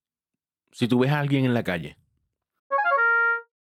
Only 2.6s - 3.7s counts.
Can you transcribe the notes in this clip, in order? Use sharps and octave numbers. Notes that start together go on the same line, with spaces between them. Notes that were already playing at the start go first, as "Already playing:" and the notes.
C#5
G#5
F5
C#5
A#4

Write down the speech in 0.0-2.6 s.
si tú ves a alguien en la calle,